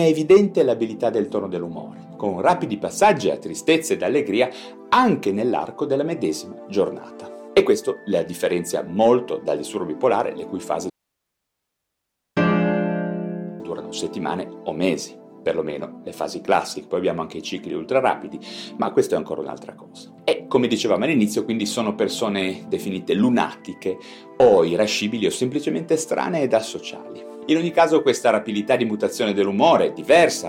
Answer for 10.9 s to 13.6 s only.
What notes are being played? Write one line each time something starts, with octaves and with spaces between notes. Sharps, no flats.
F3 G#3 D4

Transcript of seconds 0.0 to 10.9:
evidente labilità del tono dell'umore, con rapidi passaggi a tristezza ed allegria anche nell'arco della medesima giornata. E questo la differenzia molto dal disturbo bipolare, le cui fasi